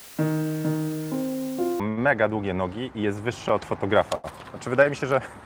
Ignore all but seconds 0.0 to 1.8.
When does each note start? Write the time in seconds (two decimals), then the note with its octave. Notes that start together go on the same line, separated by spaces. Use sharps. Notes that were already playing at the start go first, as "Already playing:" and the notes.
0.19 D#3
0.65 D#3
1.12 C4
1.58 F4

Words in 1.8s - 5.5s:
mega długie nogi i jest wyższa od fotografa? Znaczy, wydaje mi się, że